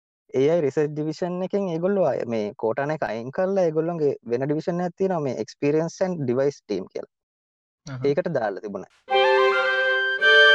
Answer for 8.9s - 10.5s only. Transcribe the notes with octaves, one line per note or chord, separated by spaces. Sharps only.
G4 C5 G5
A5
C6
F6
G6
A4 D5 G6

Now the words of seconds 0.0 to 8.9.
ඒයි රිස ඩිවිෂන් එකෙන් ඒගොල්ලු අය මේ කෝටන එක අයින් කරලා ඒගොල්ලොන්ගේ වෙන ඩිවිෂන් ඇති න මේ එක්ස්පිරියන්සන් ඩිවයිස් ටීම් කියලා. ඒකට දාලා තිබුණ.